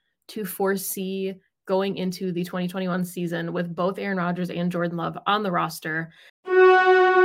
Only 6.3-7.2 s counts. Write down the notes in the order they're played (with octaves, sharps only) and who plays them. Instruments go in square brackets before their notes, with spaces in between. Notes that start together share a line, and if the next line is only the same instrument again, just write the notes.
[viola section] F#4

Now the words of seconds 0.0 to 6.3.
to foresee going into the 2021 season with both Aaron Rodgers and Jordan Love on the roster